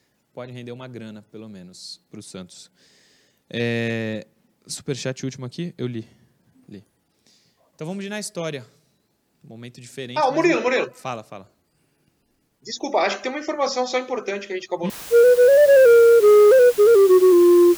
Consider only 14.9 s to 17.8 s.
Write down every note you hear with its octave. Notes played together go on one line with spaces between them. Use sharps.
A#4
B4
B4
C#5
D5
C#5
C5
A#4
G#4
C5
B4
G#4
A#4
G4
F#4
F#4
F4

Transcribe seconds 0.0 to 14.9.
pode render uma grana, pelo menos, para o Santos. É, superchat último aqui, eu li. Então vamos ir na história. Momento diferente. Ah, o Murilo, Murilo. Fala, fala. Desculpa, acho que tem uma informação só importante que a gente acabou Hum.